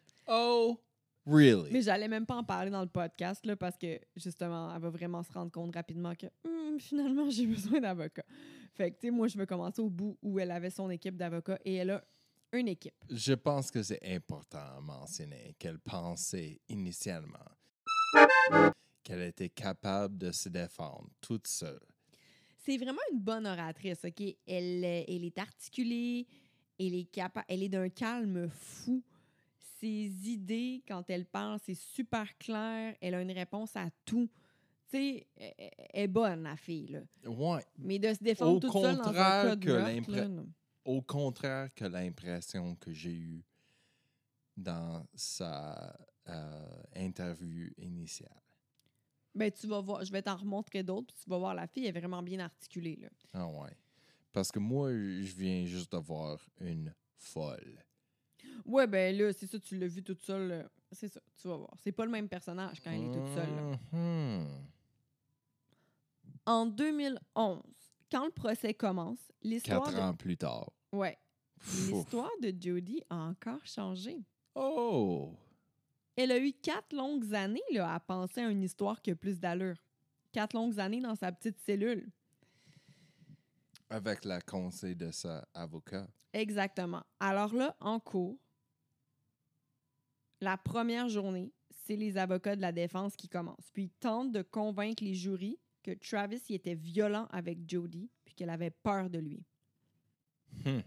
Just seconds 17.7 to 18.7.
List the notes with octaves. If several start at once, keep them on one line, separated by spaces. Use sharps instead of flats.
E6
D4 D#4 G#4 A#4 D5 G#5
C5 A5
G#2 E3 D4 G#4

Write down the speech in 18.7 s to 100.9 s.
qu'elle était capable de se défendre toute seule. C'est vraiment une bonne oratrice, OK? Elle, euh, elle est articulée, elle est, capa- elle est d'un calme fou. Ses idées, quand elle parle, c'est super clair. Elle a une réponse à tout. Tu sais, elle elle est bonne, la fille, là. Ouais. Mais de se défendre Au toute seule dans un contraire cas de que meurtre, là. Au contraire que l'impression que j'ai eue dans sa euh, interview initiale. Ben, tu vas voir, je vais t'en remontrer d'autres, puis tu vas voir, la fille est vraiment bien articulée, là. Ah ouais. Parce que moi, je viens juste de voir une folle. Ouais, ben là, c'est ça, tu l'as vu toute seule. C'est ça, tu vas voir. C'est pas le même personnage quand elle est toute seule. là. Mhm. En 2011, quand le procès commence, l'histoire Quatre de... ans plus tard. Ouais, l'histoire de Jodie a encore changé. Oh! Elle a eu quatre longues années là, à penser à une histoire qui a plus d'allure. Quatre longues années dans sa petite cellule. Avec la conseil de sa avocat. Exactement. Alors là, en cours, la première journée, c'est les avocats de la défense qui commencent. Puis ils tentent de convaincre les jurys que Travis était violent avec Jodie, puis qu'elle avait peur de lui. Hmm.